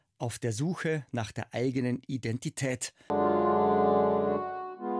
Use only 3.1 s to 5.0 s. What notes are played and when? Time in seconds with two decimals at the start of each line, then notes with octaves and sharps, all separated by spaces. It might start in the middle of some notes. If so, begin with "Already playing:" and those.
Already playing: F#2 D3 G#3 D4
3.19 F4
4.25 F#4
4.79 G#3 B3 F4